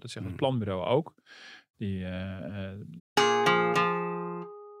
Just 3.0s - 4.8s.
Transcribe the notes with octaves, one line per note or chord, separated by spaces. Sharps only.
A#2 G#4
F3
F3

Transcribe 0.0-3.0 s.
Dat zegt het hmm. planbureau ook. Die, uh,